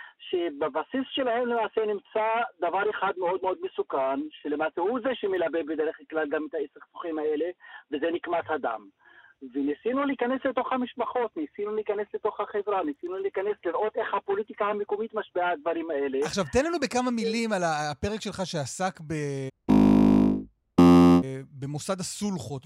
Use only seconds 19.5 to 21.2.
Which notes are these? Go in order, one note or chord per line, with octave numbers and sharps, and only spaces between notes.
G#1
F2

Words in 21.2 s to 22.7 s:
במוסד הסולחות.